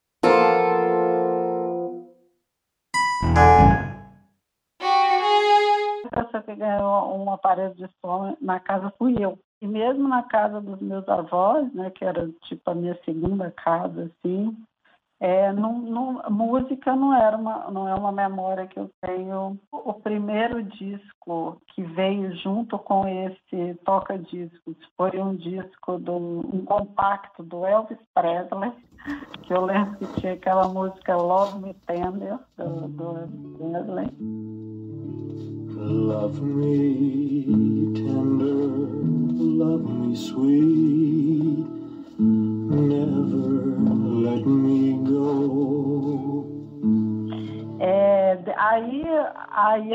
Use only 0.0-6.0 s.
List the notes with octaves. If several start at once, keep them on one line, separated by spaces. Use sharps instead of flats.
F3 A#3 B3 F4 A4
B5
E1
D3 G#5
A1 G2 C#3
F#4 G4
G#4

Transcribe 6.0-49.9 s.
pessoa que ganhou um aparelho de som na casa fui eu. E mesmo na casa dos meus avós, né, que era tipo a minha segunda casa, assim, é, não, não, música não era uma, não é uma memória que eu tenho. O primeiro disco que veio junto com esse toca-discos foi um disco do um compacto do Elvis Presley, que eu lembro que tinha aquela música Love Me Tender do, do Elvis Presley. Love me tender, love me sweet, never let me go. É, aí, aí